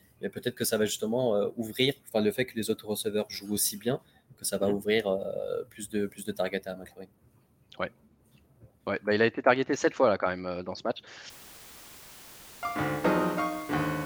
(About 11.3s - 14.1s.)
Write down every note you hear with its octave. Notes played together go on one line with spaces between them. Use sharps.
F5 D6
D2 G#2
E2 F3 F#3 C4 D#4 G#4
D#4 F5 C#6
D#2 G#2 D3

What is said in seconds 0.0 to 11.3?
Mais peut-être que ça va justement ouvrir, enfin, le fait que les autres receveurs jouent aussi bien que ça va mm. ouvrir euh, plus, de, plus de targets à McLaurin. Ouais. Ouais, bah, il a été targeté 7 fois là quand même euh, dans ce match,